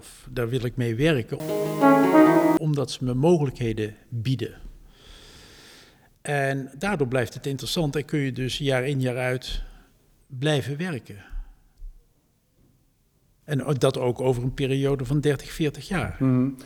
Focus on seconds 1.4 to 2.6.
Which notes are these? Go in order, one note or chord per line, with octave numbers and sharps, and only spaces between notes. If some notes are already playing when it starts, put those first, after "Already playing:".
Already playing: D#3
G#3
G#3
A3 C#4
F#3
F#3 D#4
E3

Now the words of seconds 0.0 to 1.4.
of daar wil ik mee werken,